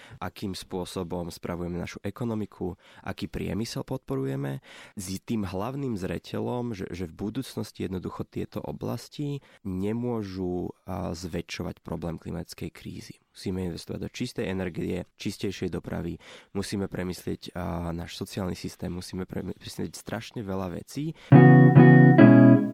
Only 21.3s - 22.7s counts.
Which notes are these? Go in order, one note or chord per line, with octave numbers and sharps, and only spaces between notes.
C#3 E3 B3 F#4
C#3 E3 B3 F#4
B2 G#3 C#4 E4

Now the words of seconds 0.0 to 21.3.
akým spôsobom spravujeme našu ekonomiku, aký priemysel podporujeme, s tým hlavným zreteľom, že, že v budúcnosti jednoducho tieto oblasti nemôžu zväčšovať problém klimatickej krízy musíme investovať do čistej energie, čistejšej dopravy, musíme premyslieť a, náš sociálny systém, musíme premyslieť strašne veľa vecí,